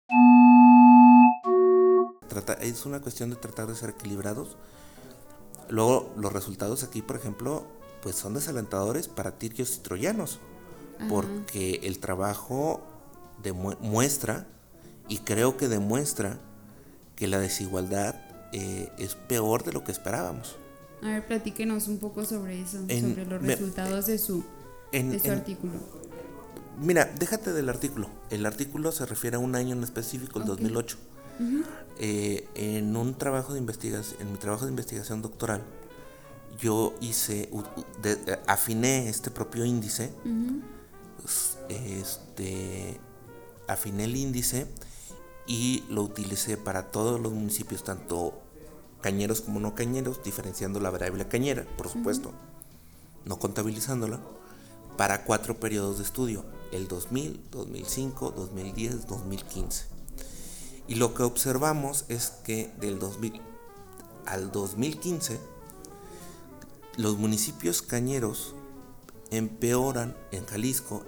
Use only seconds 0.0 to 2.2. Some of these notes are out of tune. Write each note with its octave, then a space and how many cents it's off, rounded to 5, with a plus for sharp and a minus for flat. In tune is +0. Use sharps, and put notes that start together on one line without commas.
B3 -20 A5 -25
A#3 +0 F#4 +0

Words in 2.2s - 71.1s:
trata, es una cuestión de tratar de ser equilibrados. Luego, los resultados aquí, por ejemplo, pues son desalentadores para tirios y troyanos, porque el trabajo demuestra, y creo que demuestra, que la desigualdad eh, es peor de lo que esperábamos. A ver, platíquenos un poco sobre eso, sobre los resultados de su, su artículo. Mira, déjate del artículo. El artículo se refiere a un año en específico, el 2008. Eh, en un trabajo de investigación, en mi trabajo de investigación doctoral, yo hice, afiné este propio índice, este, afiné el índice y lo utilicé para todos los municipios, tanto cañeros como no cañeros, diferenciando la variable cañera, por supuesto, no contabilizándola, para cuatro periodos de estudio el 2000, 2005, 2010, 2015. Y lo que observamos es que del 2000 al 2015 los municipios cañeros empeoran en Jalisco,